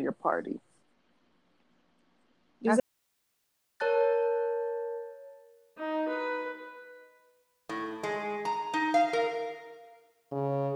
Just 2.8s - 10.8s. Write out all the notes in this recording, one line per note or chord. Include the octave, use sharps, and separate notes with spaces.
A#4 C#5 A5 F#6 A6
D#4
B4
A2
G#3
A#5
D#4
F5
A#4
C#3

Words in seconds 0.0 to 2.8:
your party. That's